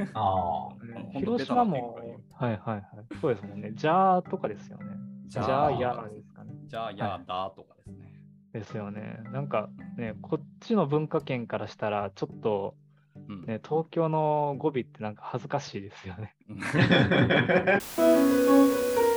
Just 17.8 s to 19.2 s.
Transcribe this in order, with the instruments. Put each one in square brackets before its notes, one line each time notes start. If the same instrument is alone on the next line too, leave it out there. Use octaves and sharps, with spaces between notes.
[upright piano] B3 [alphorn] E4
[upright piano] C#4
B4
[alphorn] C#4 [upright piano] C#5
[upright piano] B4
A#4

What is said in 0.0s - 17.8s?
ああ。広島も、はいはいはい。そうですもんね。じゃあとかですよね。じゃあやなんですかね。じゃあやだとかですね。ですよね。なんかね、こっちの文化圏からしたら、ちょっと、ね、東京の語尾ってなんか恥ずかしいですよね。